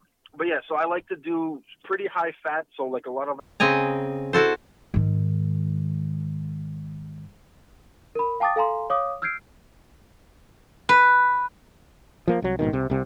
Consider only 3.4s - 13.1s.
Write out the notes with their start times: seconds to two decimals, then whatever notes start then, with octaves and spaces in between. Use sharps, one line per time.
3.60 C#3 C4 D#5 G#5 A#5
4.33 E4 F#4 A4 C5
4.94 G#2 D#3
8.15 A#4 B5
8.40 F5 G5 A5 D6 D#6 A6
8.56 A4 F5 G#5 A#5 C6
8.90 C#5 F5 D6 D#6
9.22 E6 F6 G6 G#6 C7 D7
10.89 B4
12.28 F3 A#3
12.42 C2 F#3
12.59 A#1 G#2 B2 D#3
12.73 C2 C3
12.90 C2 C3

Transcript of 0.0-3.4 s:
but yeah, so I like to do pretty high fat, so like a lot of